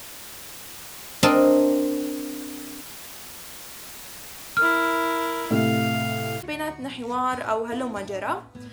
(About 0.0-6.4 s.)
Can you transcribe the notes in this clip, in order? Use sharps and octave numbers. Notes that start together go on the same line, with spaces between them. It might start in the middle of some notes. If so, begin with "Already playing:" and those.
C4 D4 A#4 D#5 A5
E4 A#4 F6
A2 C3 A3 F5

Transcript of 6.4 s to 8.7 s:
بيناتنا حوار أو هلو جرى